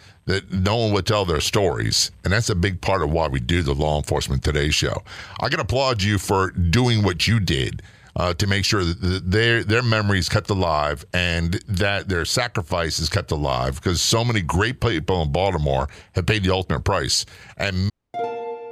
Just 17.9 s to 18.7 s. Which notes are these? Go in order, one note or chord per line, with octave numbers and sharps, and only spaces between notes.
A#4 F5 A5